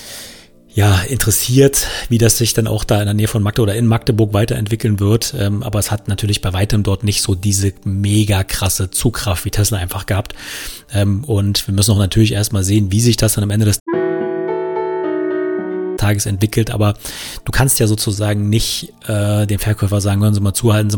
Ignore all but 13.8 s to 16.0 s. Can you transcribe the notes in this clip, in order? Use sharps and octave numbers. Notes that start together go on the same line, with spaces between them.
E4
E3 F#4
E3
A4
A4
D#4
D#4
F#3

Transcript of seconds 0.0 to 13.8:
ja, interessiert, wie das sich dann auch da in der Nähe von Magdeburg oder in Magdeburg weiterentwickeln wird. Ähm, aber es hat natürlich bei weitem dort nicht so diese mega krasse Zugkraft wie Tesla einfach gehabt. Ähm, und wir müssen auch natürlich erstmal sehen, wie sich das dann am Ende des